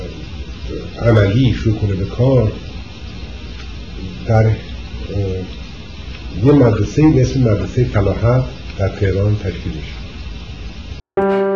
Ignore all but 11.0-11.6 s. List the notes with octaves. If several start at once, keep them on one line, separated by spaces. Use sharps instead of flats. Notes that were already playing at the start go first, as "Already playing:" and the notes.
G3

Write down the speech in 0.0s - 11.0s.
عملی شروع کنه به کار در یه مدرسه اسم مدرسه فلاحت در تهران تشکیل میشه.